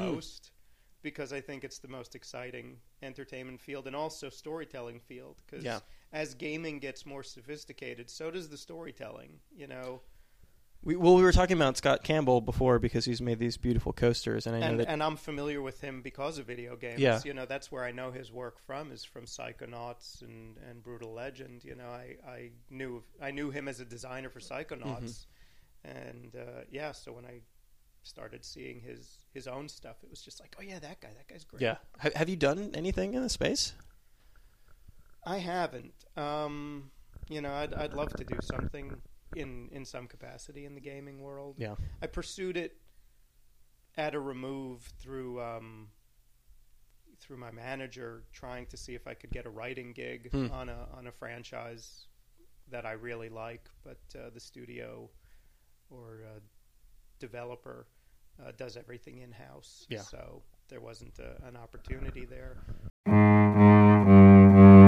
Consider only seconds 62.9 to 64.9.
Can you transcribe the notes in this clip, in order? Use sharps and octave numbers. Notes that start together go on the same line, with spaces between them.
G#2
G#2
G2
G2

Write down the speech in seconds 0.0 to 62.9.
most because I think it's the most exciting entertainment field and also storytelling field because Yeah. as gaming gets more sophisticated, so does the storytelling. You know, We, well, we were talking about Scott Campbell before because he's made these beautiful coasters, and I know and that and I'm familiar with him because of video games. Yeah. You know, that's where I know his work from is from Psychonauts and, and Brutal Legend. You know, I, I knew I knew him as a designer for Psychonauts, Mm-hmm. and uh, yeah. So when I started seeing his his own stuff, it was just like, oh yeah, that guy, that guy's great. yeah. Ha- have you done anything in the space? I haven't. Um, you know, I'd I'd love to do something in in some capacity in the gaming world. Yeah. I pursued it at a remove through um, through my manager, trying to see if I could get a writing gig Hmm. on a on a franchise that I really like, but uh, the studio or uh, developer uh, does everything in house. Yeah. So there wasn't a, an opportunity there,